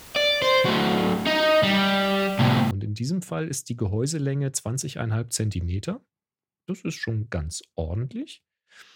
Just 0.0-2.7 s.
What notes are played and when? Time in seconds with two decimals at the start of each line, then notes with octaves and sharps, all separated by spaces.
0.16 D5
0.42 C5
0.65 F#3 A3
1.27 D#4
1.63 G3
2.39 A2 C3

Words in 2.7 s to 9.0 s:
Und in diesem Fall ist die Gehäuselänge 20,5 Zentimeter. Das ist schon ganz ordentlich.